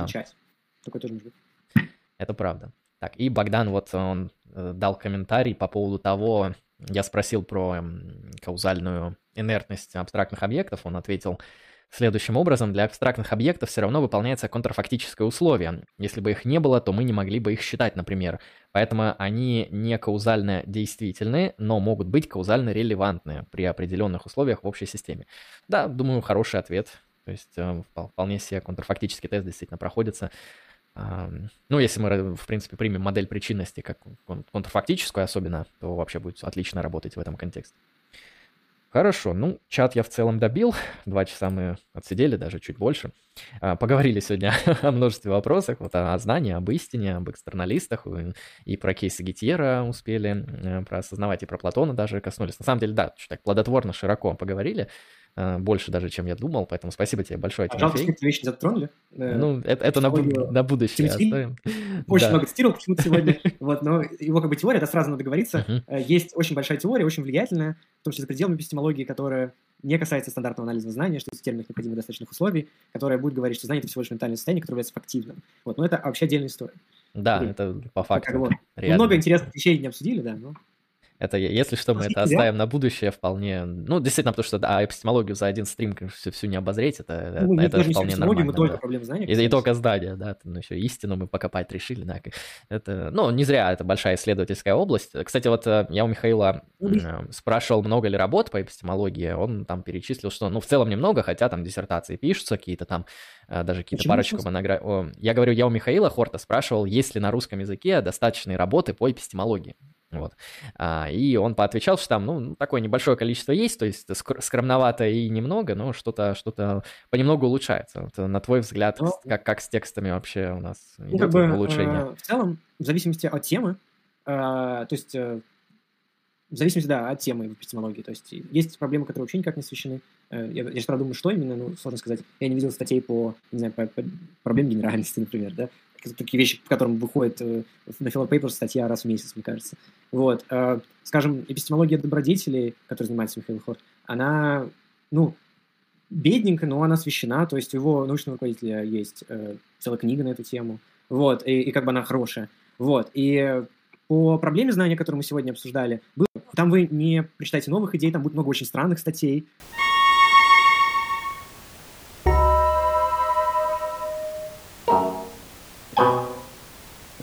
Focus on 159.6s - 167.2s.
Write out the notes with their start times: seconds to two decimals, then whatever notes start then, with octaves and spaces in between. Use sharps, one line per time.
159.75 A#5 C#6
162.26 C#2 F#4 C5 D#5 A#5 B5 E6
164.88 F#2 A3 A#4
165.97 B2 B3 C4 G5 G#5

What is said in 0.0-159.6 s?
отличать. Такое тоже может быть. Это правда. Так, и Богдан вот он э, дал комментарий по поводу того, я спросил про каузальную инертность абстрактных объектов, он ответил следующим образом, для абстрактных объектов все равно выполняется контрфактическое условие. Если бы их не было, то мы не могли бы их считать, например. Поэтому они не каузально действительны, но могут быть каузально релевантны при определенных условиях в общей системе. Да, думаю, хороший ответ. То есть э, вполне себе контрфактический тест действительно проходится. Ну, если мы, в принципе, примем модель причинности как контрфактическую особенно, то вообще будет отлично работать в этом контексте. Хорошо, ну, чат я в целом добил. Два часа мы отсидели, даже чуть больше. А, поговорили сегодня о множестве вопросов, вот о знании, об истине, об экстерналистах, и про кейсы Гитьера успели, э, про осознавать, и про Платона даже коснулись. На самом деле, да, так плодотворно, широко поговорили. Э, больше даже, чем я думал, поэтому спасибо тебе большое, а Тимофей. Пожалуйста, вещи затронули. Э, ну, это, это на, на будущее Тимофей оставим. Очень да. много цитировал почему-то сегодня, вот, но его как бы теория, это сразу надо говориться. Uh-huh. Есть очень большая теория, очень влиятельная, в том числе за пределами эпистемологии, которая не касается стандартного анализа знания, что терминах необходимых достаточных условий, которая будет говорить, что знание– это всего лишь ментальное состояние, которое является фактивным. Вот, но это вообще отдельная история. Да, и, это по факту. Как, вот. Много интересных вещей не обсудили, да, но это, если что, мы это оставим на будущее вполне. Ну, действительно, потому что да, эпистемологию за один стрим, конечно, всю не обозреть, это, ну, это, это вполне нормально. Мы только да. проблемы знания. И, и только здания, да, там еще истину мы покопать решили, да. Это, ну, не зря, это большая исследовательская область. Кстати, вот э, я у Михаила mm спрашивал, много ли работ по эпистемологии, он там перечислил, что, ну, в целом немного, хотя там диссертации пишутся какие-то там, э, даже какие-то парочку монографий. Я говорю, я у Михаила Хорта спрашивал, есть ли на русском языке достаточные работы по эпистемологии. Вот. А, и он поотвечал, что там, ну, такое небольшое количество есть, то есть скромновато и немного, но что-то что понемногу улучшается. Вот, на твой взгляд, ну, как, как с текстами вообще у нас ну, идет как бы, улучшение? Э, в целом, в зависимости от темы, э, то есть э, в зависимости, да, от темы в эпистемологии. То есть есть проблемы, которые вообще никак не освещены. Э, я, я сейчас думаю, что именно, ну, сложно сказать. Я не видел статей по, не знаю, по, по проблем генеральности, например, да. Такие вещи, по которым выходит э, на Philo Papers статья раз в месяц, мне кажется. Вот. Э, скажем, эпистемология добродетелей, которой занимается Михаил Хорт, она, ну, бедненькая, но она освещена, то есть у его научного руководителя есть э, целая книга на эту тему, вот, и, и как бы она хорошая. Вот, и по проблеме знания, которую мы сегодня обсуждали, было, там вы не прочитаете новых идей, там будет много очень странных статей,